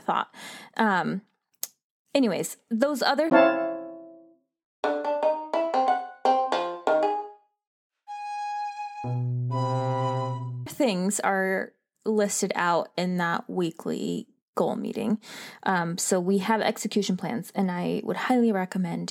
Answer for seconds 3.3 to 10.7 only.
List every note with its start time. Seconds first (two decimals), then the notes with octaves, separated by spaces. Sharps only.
3.31 C4 E4 C#5 F5 A5
4.84 D3
5.04 D4
5.23 D#4
5.53 E4
5.74 C4
5.88 F#5
6.25 C4
6.52 F3
6.87 D#3
7.03 G#4
8.07 G#5
9.04 B2
9.51 C3 B5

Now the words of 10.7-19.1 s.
things are listed out in that weekly goal meeting. Um, so we have execution plans, and I would highly recommend